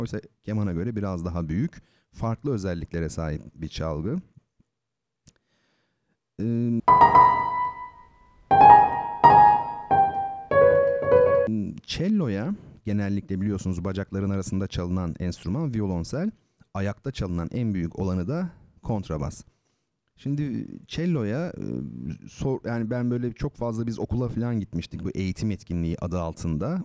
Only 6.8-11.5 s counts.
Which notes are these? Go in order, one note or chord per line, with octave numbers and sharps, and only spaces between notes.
B5
A#5
B5
G5
G#5
A#5
A#5
G#5
G5
C#5
B4
C#5
C#5
B4
C#5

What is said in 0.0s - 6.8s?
Oysa kemana göre biraz daha büyük, farklı özelliklere sahip bir çalgı. E,